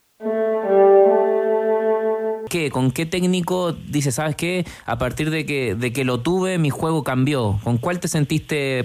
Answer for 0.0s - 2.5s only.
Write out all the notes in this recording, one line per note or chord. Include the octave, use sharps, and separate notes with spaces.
A3
G3
A3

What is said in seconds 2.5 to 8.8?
qué? ¿Con qué técnico dice, sabes qué? A partir de que, de que lo tuve, mi juego cambió. ¿Con cuál te sentiste